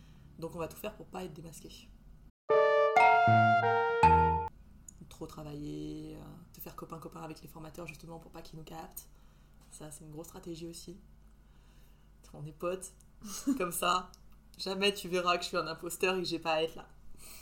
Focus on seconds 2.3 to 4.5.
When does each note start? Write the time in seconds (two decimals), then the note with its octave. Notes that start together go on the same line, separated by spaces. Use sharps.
2.50 A4 D5 D#5
2.96 F5 F#5 A#5
3.27 A2
3.63 A#4 G5
4.03 E2 A5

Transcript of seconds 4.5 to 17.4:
Trop travailler, euh, te faire copain-copain avec les formateurs justement pour pas qu'ils nous captent. Ça c'est une grosse stratégie aussi. On est potes, comme ça. Jamais tu verras que je suis un imposteur et que j'ai pas à être là.